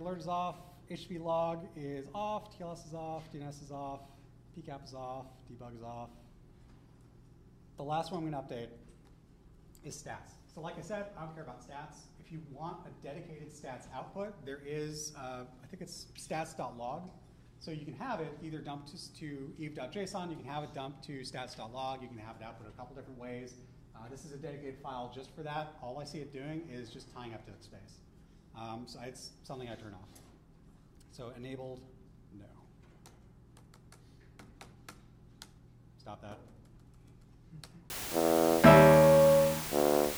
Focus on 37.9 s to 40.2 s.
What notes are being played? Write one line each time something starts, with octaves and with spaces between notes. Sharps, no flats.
E2
D#2 G3 C#5 E5
D2